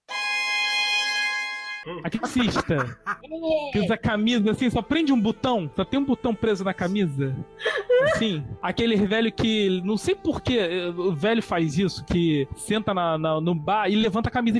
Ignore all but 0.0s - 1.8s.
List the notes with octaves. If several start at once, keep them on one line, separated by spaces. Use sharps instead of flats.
G#5 C6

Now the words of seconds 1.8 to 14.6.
A taxista. que usa camisa assim, só prende um botão, só tem um botão preso na camisa. Assim, aquele velho que. Não sei por que o velho faz isso, que senta na, na, no bar e levanta a camisa e